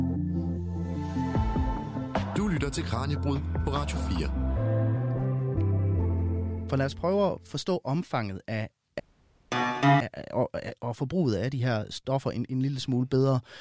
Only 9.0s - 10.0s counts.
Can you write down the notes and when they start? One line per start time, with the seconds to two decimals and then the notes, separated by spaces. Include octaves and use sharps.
9.52 B2
9.83 C#3